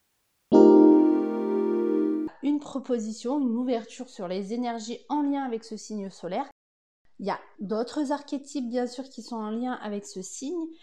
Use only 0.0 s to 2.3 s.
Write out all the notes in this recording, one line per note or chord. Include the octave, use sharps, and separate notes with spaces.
A3 C4 D#4 F4 G4 A#4